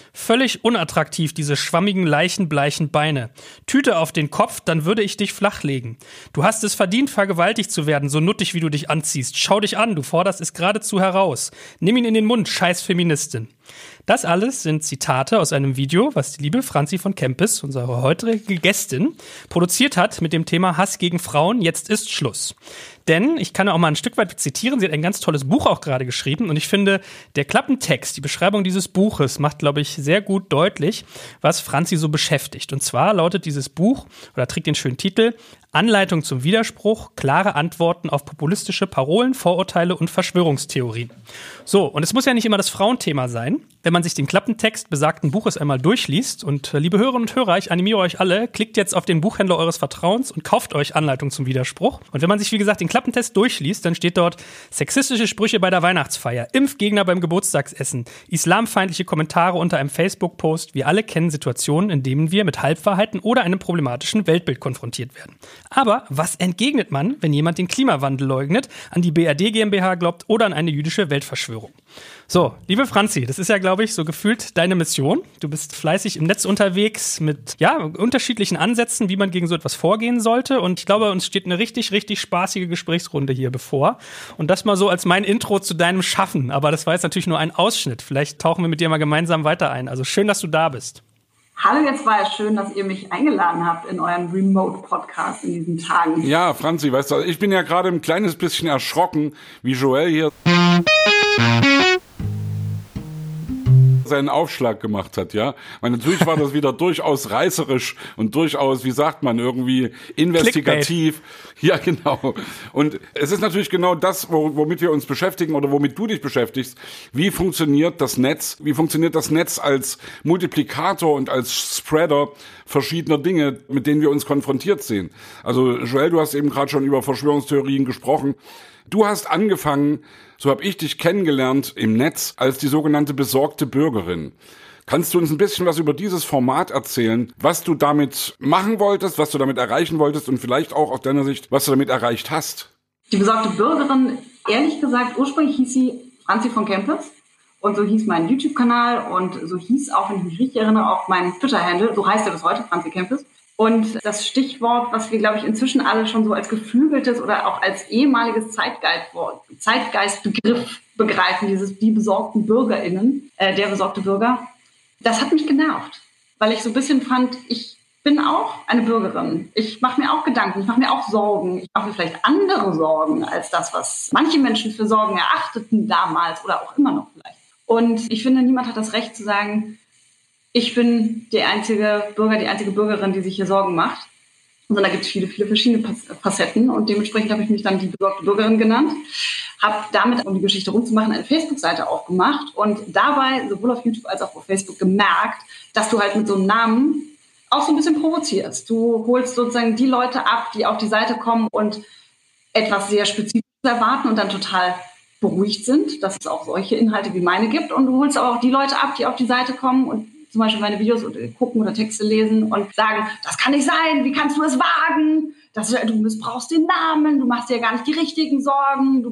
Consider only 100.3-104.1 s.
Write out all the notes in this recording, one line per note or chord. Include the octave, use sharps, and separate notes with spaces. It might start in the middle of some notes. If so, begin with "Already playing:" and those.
F3
D#5
G#4
G#4
A#2
C#4
F#4
G#2 D#3
D#3
C4
C3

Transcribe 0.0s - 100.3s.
Völlig unattraktiv, diese schwammigen, leichenbleichen Beine. Tüte auf den Kopf, dann würde ich dich flachlegen. Du hast es verdient, vergewaltigt zu werden, so nuttig wie du dich anziehst. Schau dich an, du forderst es geradezu heraus. Nimm ihn in den Mund, scheiß Feministin. Das alles sind Zitate aus einem Video, was die liebe Franzi von Kempis, unsere heutige Gästin, produziert hat mit dem Thema Hass gegen Frauen. Jetzt ist Schluss. Denn ich kann auch mal ein Stück weit zitieren. Sie hat ein ganz tolles Buch auch gerade geschrieben und ich finde, der Klappentext, die Beschreibung dieses Buches macht, glaube ich, sehr gut deutlich, was Franzi so beschäftigt. Und zwar lautet dieses Buch oder trägt den schönen Titel Anleitung zum Widerspruch, klare Antworten auf populistische Parolen, Vorurteile und Verschwörungstheorien. So, und es muss ja nicht immer das Frauenthema sein. Wenn man sich den Klappentext besagten Buches einmal durchliest und äh, liebe Hörerinnen und Hörer, ich animiere euch alle, klickt jetzt auf den Buchhändler eures Vertrauens und kauft euch Anleitung zum Widerspruch. Und wenn man sich, wie gesagt, den Klappentest durchliest, dann steht dort sexistische Sprüche bei der Weihnachtsfeier, Impfgegner beim Geburtstagsessen, islamfeindliche Kommentare unter einem Facebook-Post. Wir alle kennen Situationen, in denen wir mit Halbwahrheiten oder einem problematischen Weltbild konfrontiert werden. Aber was entgegnet man, wenn jemand den Klimawandel leugnet, an die BRD GmbH glaubt oder an eine jüdische Weltverschwörung? So, liebe Franzi, das ist ja, glaube ich, so gefühlt deine Mission. Du bist fleißig im Netz unterwegs mit, ja, unterschiedlichen Ansätzen, wie man gegen so etwas vorgehen sollte. Und ich glaube, uns steht eine richtig, richtig spaßige Gesprächsrunde hier bevor. Und das mal so als mein Intro zu deinem Schaffen. Aber das war jetzt natürlich nur ein Ausschnitt. Vielleicht tauchen wir mit dir mal gemeinsam weiter ein. Also schön, dass du da bist. Hallo, jetzt war es schön, dass ihr mich eingeladen habt in euren Remote-Podcast in diesen Tagen. Ja, Franzi, weißt du, ich bin ja gerade ein kleines bisschen erschrocken, wie Joel hier